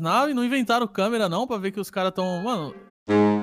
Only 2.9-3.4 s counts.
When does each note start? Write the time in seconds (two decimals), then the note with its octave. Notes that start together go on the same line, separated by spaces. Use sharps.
3.08 G#2